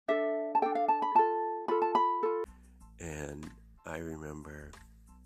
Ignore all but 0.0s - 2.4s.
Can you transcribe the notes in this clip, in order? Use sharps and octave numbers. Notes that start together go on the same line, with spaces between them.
D4 A4 E5
A5
D4 A4 G5
F5
A5
B5
F4 A4 A5
F4 A4 B5
A5
B5
F4 A4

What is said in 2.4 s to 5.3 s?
and I remember